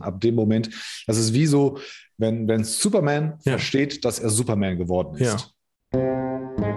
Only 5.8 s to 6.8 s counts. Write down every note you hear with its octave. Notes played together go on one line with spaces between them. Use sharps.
C3
G#2 G#3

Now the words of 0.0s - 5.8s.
Ab dem Moment, das ist wie so, wenn, wenn Superman versteht, dass er Superman geworden ist.